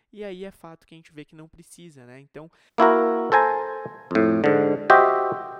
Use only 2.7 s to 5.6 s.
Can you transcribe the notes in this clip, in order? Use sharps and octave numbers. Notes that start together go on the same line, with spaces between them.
A#3 E4 F#4 A#4
A4 C5 G#5 A#5
F2 A2
G#2 D3
F#4 G4 C5 D#5 E5 G5